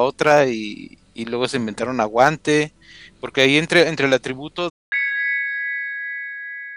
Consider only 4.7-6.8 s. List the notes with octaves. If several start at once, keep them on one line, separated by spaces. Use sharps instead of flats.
G#6 B6 C#7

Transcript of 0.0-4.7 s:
otra, y, y luego se inventaron aguante, porque ahí entre, entre el atributo